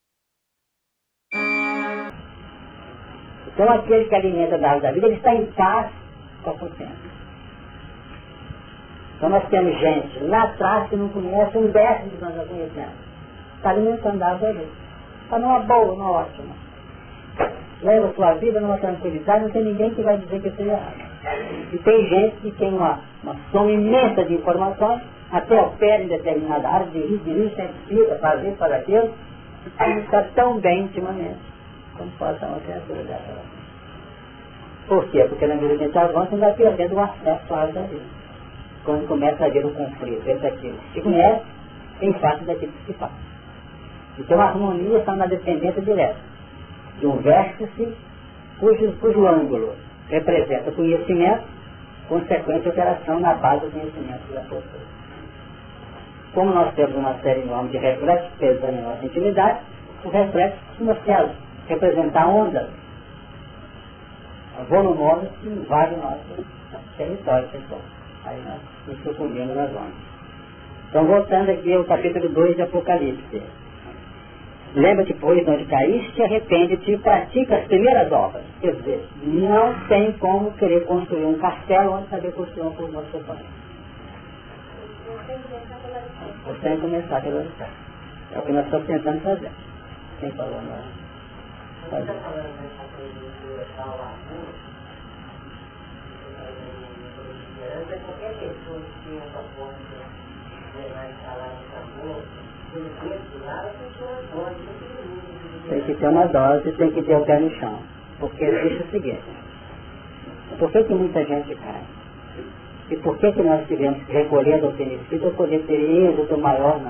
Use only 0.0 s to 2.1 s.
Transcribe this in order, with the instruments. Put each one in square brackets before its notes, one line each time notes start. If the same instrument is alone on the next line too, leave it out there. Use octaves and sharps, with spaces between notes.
[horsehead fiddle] G#3 C#4 [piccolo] D7